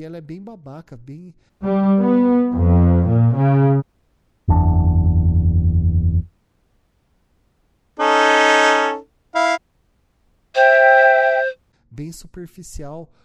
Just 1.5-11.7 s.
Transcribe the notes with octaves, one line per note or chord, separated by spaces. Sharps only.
G3
B3
F2
A#2
C#3
F#1 E2 D4
C#4 D#4 A4
E4 F5
C5 E5 G5